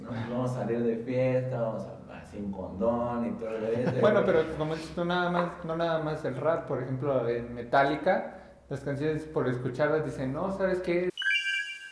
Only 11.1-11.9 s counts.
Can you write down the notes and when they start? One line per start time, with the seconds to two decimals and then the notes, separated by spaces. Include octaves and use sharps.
11.18 F#7
11.22 G6
11.26 G#6
11.31 D7
11.35 F7